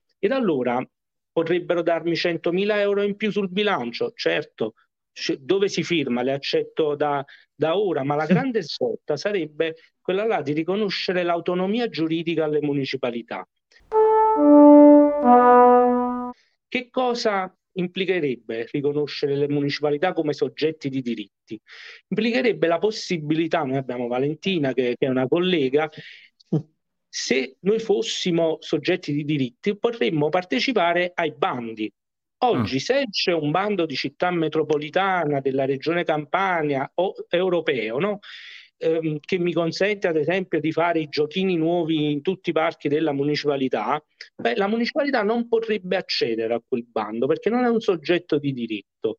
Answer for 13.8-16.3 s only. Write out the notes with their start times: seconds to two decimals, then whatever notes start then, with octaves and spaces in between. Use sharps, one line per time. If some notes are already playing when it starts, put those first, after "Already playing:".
13.94 A4
14.38 D4
15.24 B3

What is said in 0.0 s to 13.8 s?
Ed allora potrebbero darmi 100.000 euro in più sul bilancio, certo, dove si firma, le accetto da, da ora, ma la grande svolta sarebbe quella là di riconoscere l'autonomia giuridica alle municipalità.